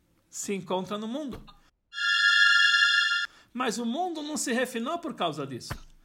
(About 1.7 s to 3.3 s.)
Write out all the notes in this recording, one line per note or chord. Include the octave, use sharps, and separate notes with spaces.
F6 G#6 A6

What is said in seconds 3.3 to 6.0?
Mas o mundo não se refinou por causa disso.